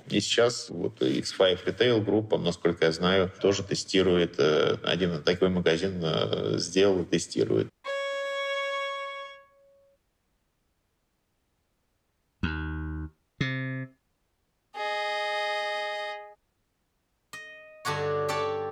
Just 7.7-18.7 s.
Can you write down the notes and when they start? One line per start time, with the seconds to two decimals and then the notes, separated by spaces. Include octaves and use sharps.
7.85 C#5 C#6
12.43 D#2
13.41 C3
14.76 G#4 D#5
17.33 D#5
17.85 G2 D3 D4 F#4 C#5
18.28 G4 A4 C#5 D5 A5